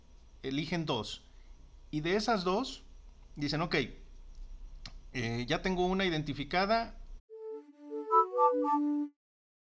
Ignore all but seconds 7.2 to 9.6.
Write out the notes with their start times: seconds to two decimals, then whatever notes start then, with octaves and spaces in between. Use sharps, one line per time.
7.30 A4
7.51 D4
7.72 D4
7.90 A4
8.11 F#4 B5 E6
8.31 B4
8.37 A5 D6
8.51 D4
8.64 A5 D6
8.71 D4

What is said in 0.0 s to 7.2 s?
Eligen dos. Y de esas dos, dicen, ok, eh, ya tengo una identificada,